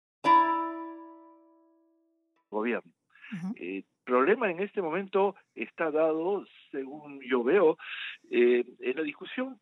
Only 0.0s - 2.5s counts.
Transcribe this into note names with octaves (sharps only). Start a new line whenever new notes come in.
E4 D5 A#5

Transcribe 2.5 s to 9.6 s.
gobierno. El eh, problema en este momento está dado, según yo veo, eh, en la discusión